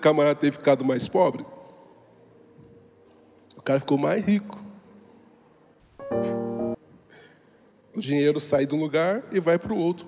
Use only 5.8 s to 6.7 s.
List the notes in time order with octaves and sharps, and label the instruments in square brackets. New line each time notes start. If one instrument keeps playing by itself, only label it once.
[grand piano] C#5
A#2 G3 A#3 D5
A#2 D#5